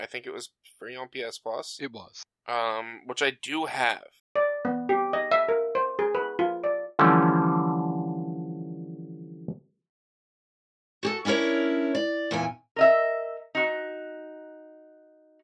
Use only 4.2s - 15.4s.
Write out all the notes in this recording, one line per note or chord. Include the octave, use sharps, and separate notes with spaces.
D5
B3
G4
D#5
E5
A#4
C5
G#4
B4
F4
D5
D3 E3 F3 G3 A3 C#4
F#4 G4 A4
C#4 D4 E4 A#4 C#5
D5
E2 A#2 G5 G#5
A#4 D#5 E5
D#4 F#4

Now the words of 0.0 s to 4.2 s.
I think it was free on PS Plus. It was. um, which I do have.